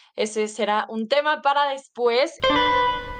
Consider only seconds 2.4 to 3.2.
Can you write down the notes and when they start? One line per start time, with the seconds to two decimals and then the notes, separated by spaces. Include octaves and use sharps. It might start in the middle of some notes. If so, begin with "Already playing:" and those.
2.44 C5
2.50 D4
2.56 B4